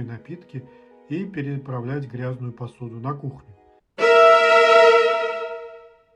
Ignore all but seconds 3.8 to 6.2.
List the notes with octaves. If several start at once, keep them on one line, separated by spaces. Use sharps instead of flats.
A#4 E5